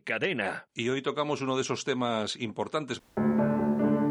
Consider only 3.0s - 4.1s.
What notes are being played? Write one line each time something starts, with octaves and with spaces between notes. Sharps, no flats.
D2
D3 A3 D4
D2
D3 A3 D4